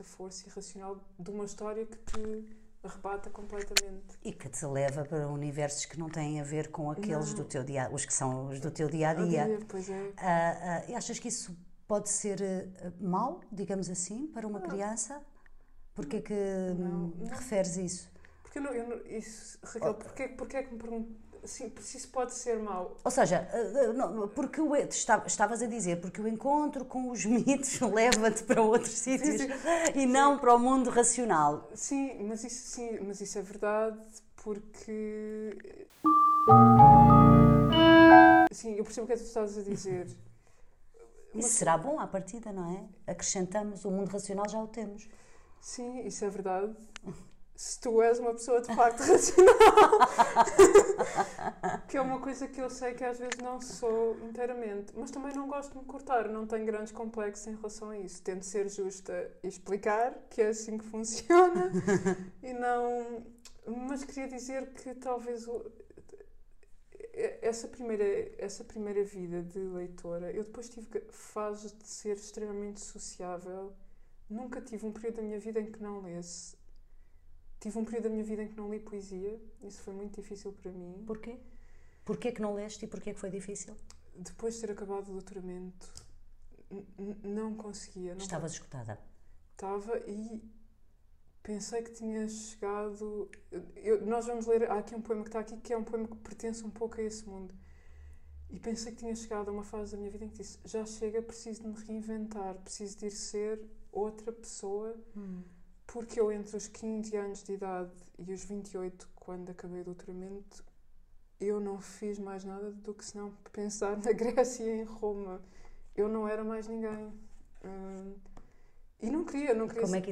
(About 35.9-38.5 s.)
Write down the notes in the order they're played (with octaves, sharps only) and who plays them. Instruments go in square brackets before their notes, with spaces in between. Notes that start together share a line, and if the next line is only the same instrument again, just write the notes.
[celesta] D#4 D6
[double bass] A#2 [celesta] A4 G5 D#6
[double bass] A#1 D3 [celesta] G#5
[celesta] D#6
[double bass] E4 [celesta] F#7
[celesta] F#5 A5 G6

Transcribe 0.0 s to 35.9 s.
força irracional de uma história que te arrebata completamente. E que te leva para universos que não têm a ver com aqueles Não. do teu dia, os que são os do teu dia a dia. Pois é. Ah, ah, e achas que isso pode ser ah, mau, digamos assim, para uma criança? Porquê que Não, não. referes isso? Porque eu não, eu não- isso, Raquel, porquê, porquê é que me pergunto assim, se isso pode ser mau? Ou seja, ah, ah, não, porque o, esta- estavas a dizer, porque o encontro com os mitos leva-te para outros sítios sim. e não para o mundo racional. Sim, mas isso, sim, mas isso é verdade porque